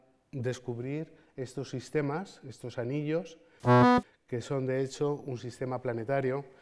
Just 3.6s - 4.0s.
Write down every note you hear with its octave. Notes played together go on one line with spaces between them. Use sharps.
B2
B3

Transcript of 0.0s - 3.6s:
descubrir estos sistemas, estos anillos,